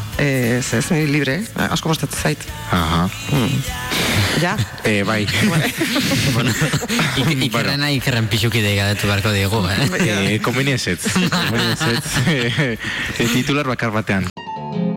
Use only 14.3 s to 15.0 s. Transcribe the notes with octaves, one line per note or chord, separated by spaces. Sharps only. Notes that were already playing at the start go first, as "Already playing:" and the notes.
A#5
A5
D2 G#5
C3 F3 G#3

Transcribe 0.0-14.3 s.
Ez, ez, niri libre, eh? asko gustatzen zait. aha. Ja? E, bai. bueno, ik, ikerrena ikerren pixuki deigatu beharko diegu, eh? Eh, convenience ez. Convenience ez. Eh, titular bakar batean.